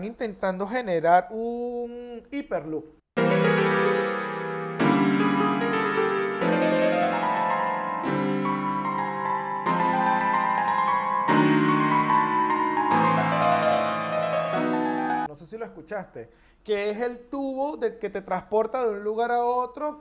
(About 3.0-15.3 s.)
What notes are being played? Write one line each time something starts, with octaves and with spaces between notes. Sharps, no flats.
E3 G3 A#3 A#4 C5
B4 C#5
G#4 A#4
G4 A4
G4
G#4
D3 G3 A#3 C#4 E4
G#4
G#4
A#4
A4
G#4
G4 A4
F3 A3 C4 D#4 B4 C#5
C5 D5
C#5 D#5
C5 D5
C#5 D#5
D#5 F5
E5 F#5
G#5 A#5
A5 B5
A5 B5
A#5 C6
D3 G3 C4 E4
B5 C#6
A#5 C6
G#5 A#5
A5 B5
F3 G#3 C4 A#5 C6
A5 B5
G5 A5
G5 A5
A5 B5
A#5 C6
G#5 A#5
G#5 A#5
A#5 C6
B5 C#6
D#3 F#3 A3 D4 A#5 C6
C#6
C6
B5 C#6
A5 B5
A#5 C6
G#5 A#5
A2 E3 A3 C4 G#5 A#5
A#5 C6
E5 F#5
D5 E5
D#5 F5
E5 F#5
D#5 F5
D5 E5
D#5
E5
C#5 D#5
F#3 B3 D#4 E5 F#5
A5
G#5
G5
F#5 G#5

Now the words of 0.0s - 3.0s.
intentando generar un Hyperloop,